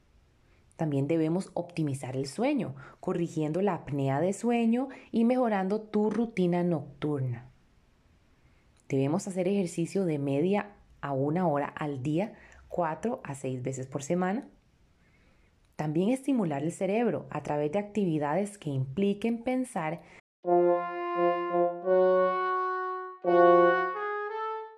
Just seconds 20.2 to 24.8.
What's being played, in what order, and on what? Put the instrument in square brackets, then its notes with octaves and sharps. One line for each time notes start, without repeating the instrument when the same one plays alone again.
[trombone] F3 [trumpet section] F4
[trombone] F3
F3
[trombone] F#3 [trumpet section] F#4
[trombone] F3 [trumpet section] F#4
[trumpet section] G#4
A4